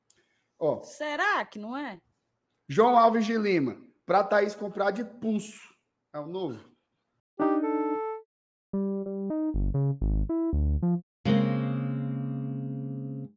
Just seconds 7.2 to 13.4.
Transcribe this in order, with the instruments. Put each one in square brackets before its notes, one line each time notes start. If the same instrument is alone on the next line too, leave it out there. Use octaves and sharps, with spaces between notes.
[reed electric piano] D4 D#4 [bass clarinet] G4
[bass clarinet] A4
[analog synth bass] G3
G3
D#4
G1
C#3
G#1
E4
D2
F3
[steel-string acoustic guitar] C#3 G#3 A#3 C4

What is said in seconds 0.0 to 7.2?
Ó, Será que não é? João Alves de Lima, para Thaís comprar de pulso. É o novo.